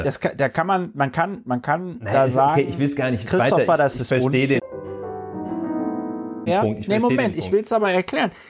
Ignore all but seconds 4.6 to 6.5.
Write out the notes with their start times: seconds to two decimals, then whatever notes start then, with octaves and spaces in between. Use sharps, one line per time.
4.62 C5
4.72 G2 D#3 G3 G4 B4
4.87 G4 B4
5.03 F#4 A4
5.33 A2 F#3 D#4 F#4
5.44 D#4
5.48 C4 E4
5.63 B3 D#4
5.78 A3 C4